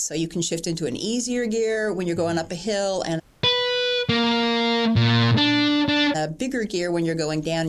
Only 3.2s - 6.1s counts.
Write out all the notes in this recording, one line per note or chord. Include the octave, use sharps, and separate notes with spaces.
B4
A#3
A#2
D4
D4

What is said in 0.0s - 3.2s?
So you can shift into an easier gear when you're going up a hill and